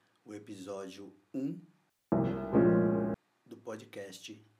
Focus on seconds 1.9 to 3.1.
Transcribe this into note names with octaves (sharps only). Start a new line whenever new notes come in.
C2
A#2 F3 G#3 C#4